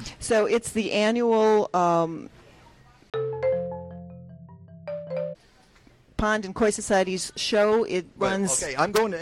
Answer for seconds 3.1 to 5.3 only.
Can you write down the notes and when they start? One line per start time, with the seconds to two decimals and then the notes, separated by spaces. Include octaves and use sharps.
3.14 C3 A4
3.33 F2
3.43 C5
3.52 F3
3.71 F2
3.91 F3
4.10 C3
4.29 E3
4.49 G2
4.68 E3
4.88 E3 D5
5.07 E3 C5
5.17 D5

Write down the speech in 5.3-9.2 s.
Pond and Koi Society's show. It runs. okay, I'm going to.